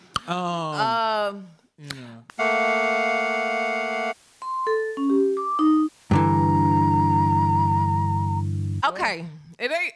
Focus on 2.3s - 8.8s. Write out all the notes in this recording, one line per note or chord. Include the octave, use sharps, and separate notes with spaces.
A3 A#3 F5 F#5
C6
A4
C#4
G4
D6
D#4
G2 D3 E3 A#5